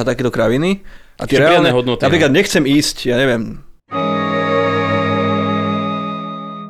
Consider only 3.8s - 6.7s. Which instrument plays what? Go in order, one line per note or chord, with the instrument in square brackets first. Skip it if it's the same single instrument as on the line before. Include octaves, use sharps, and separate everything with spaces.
[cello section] G#2 A#4 C#5 [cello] E3 G#3 [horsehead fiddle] C#4 [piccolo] D#6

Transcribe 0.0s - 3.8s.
a takéto kraviny. A tie reálne, hodnoty, napríklad nechcem ísť, ja neviem,